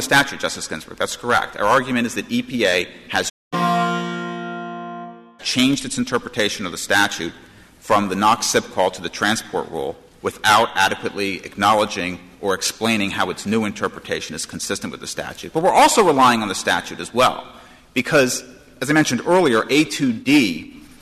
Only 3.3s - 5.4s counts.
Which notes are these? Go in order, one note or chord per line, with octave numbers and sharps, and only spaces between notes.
F3 A#3 F4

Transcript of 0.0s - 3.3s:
statute, Justice Ginsburg. That's correct. Our argument is that EPA has